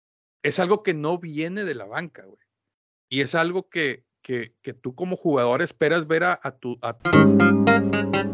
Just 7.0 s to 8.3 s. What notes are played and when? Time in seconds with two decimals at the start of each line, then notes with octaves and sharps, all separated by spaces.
7.05 F3
7.13 G#2 D#3 G3 C#4
7.40 F3
7.67 A#3
7.93 G#3
8.13 G3